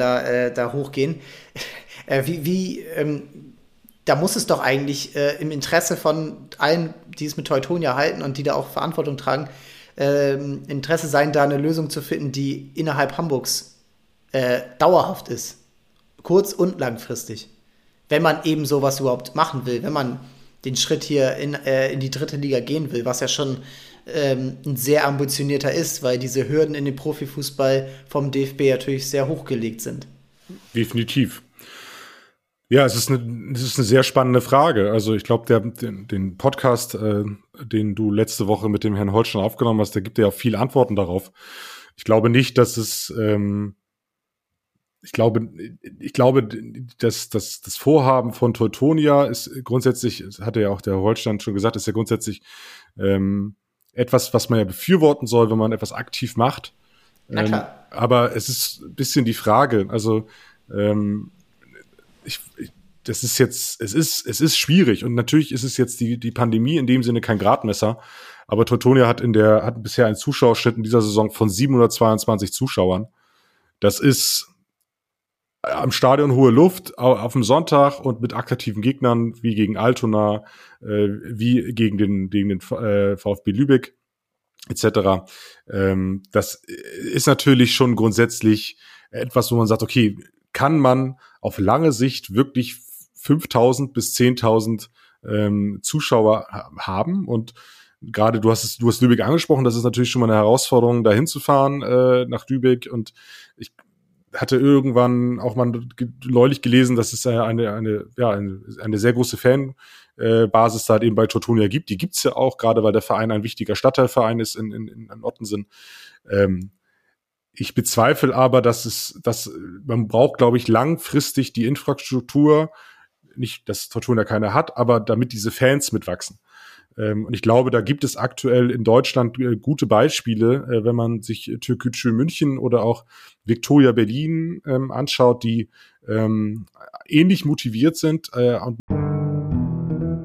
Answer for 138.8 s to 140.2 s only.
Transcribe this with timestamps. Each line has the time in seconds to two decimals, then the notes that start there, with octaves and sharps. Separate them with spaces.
138.90 G2 D3 D#3
139.51 E2 B2
139.90 D#3
140.01 E3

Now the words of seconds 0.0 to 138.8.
da, äh, da hochgehen. Äh, wie, wie ähm, da muss es doch eigentlich äh, im Interesse von allen, die es mit Teutonia halten und die da auch Verantwortung tragen, äh, Interesse sein, da eine Lösung zu finden, die innerhalb Hamburgs äh, dauerhaft ist. Kurz- und langfristig. Wenn man eben sowas überhaupt machen will, wenn man den Schritt hier in, äh, in die dritte Liga gehen will, was ja schon ähm, ein sehr ambitionierter ist, weil diese Hürden in den Profifußball vom DFB natürlich sehr hochgelegt sind. Definitiv. Ja, es ist eine, es ist eine sehr spannende Frage. Also ich glaube, den, den Podcast, äh, den du letzte Woche mit dem Herrn Holstein aufgenommen hast, der gibt ja auch viele Antworten darauf. Ich glaube nicht, dass es, ähm, ich glaube, ich glaube, dass, dass das Vorhaben von Teutonia ist grundsätzlich, hatte ja auch der Holstein schon gesagt, ist ja grundsätzlich ähm, etwas, was man ja befürworten soll, wenn man etwas aktiv macht. Ähm, aber es ist ein bisschen die Frage, also ähm, ich, ich, das ist jetzt, es ist, es ist schwierig und natürlich ist es jetzt die, die Pandemie in dem Sinne kein Gradmesser. Aber Teutonia hat in der, hat bisher einen Zuschauerschnitt in dieser Saison von 722 Zuschauern. Das ist am Stadion hohe Luft, auf dem Sonntag und mit attraktiven Gegnern wie gegen Altona, äh, wie gegen den, gegen den äh, VfB Lübeck etc. Ähm, das ist natürlich schon grundsätzlich etwas, wo man sagt, okay, kann man auf lange Sicht wirklich 5000 bis 10.000 ähm, Zuschauer haben und gerade du hast es, du hast Lübeck angesprochen, das ist natürlich schon mal eine Herausforderung, da hinzufahren äh, nach Lübeck und ich hatte irgendwann auch mal neulich gelesen, dass es eine, eine, ja, eine, eine sehr große Fanbasis da eben bei Tortonia gibt. Die gibt's ja auch, gerade weil der Verein ein wichtiger Stadtteilverein ist in, in, in Ottensen. Ähm, ich bezweifle aber, dass es, dass man braucht, glaube ich, langfristig die Infrastruktur, nicht, dass Fortuna keine hat, aber damit diese Fans mitwachsen. Ähm, und ich glaube, da gibt es aktuell in Deutschland äh, gute Beispiele, äh, wenn man sich Türkgücü München oder auch Victoria Berlin ähm, anschaut, die ähm, ähnlich motiviert sind äh, und